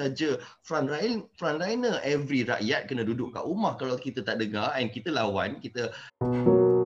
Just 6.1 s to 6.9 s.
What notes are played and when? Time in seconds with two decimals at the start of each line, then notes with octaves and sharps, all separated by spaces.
6.21 B2
6.46 F#3 A#3